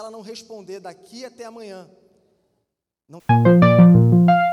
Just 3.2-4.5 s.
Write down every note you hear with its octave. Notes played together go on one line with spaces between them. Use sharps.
A#2 G#5
F3 C5
A#2 D5
F3
A#2
F3
F5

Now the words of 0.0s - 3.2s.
ela não responder daqui até amanhã, não